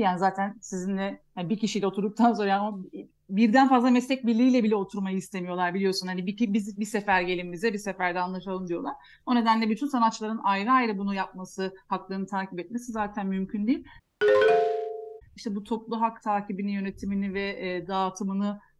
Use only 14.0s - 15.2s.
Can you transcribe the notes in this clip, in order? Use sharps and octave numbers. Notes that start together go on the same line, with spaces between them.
G#4
C5
C6
A4
F5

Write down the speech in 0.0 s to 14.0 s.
Yani zaten sizinle yani bir kişiyle oturduktan sonra yani birden fazla meslek birliğiyle bile oturmayı istemiyorlar biliyorsun. Hani bir, biz bir sefer gelin bize bir seferde anlaşalım diyorlar. O nedenle bütün sanatçıların ayrı ayrı bunu yapması, haklarını takip etmesi zaten mümkün değil.